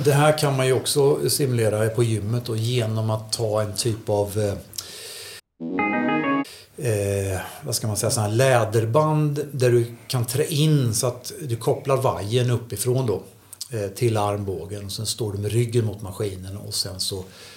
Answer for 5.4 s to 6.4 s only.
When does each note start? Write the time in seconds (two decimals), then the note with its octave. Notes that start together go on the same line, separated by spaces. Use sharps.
5.60 E2
5.70 F#2
5.79 G#2 G#4
5.93 B2 D#4
6.08 D#3 G#4
6.24 C#3 C#5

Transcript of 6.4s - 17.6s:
eh, vad ska man säga, sån här läderband där du kan trä in så att du kopplar vajern uppifrån då eh, till armbågen. Sen står du med ryggen mot maskinen och sen så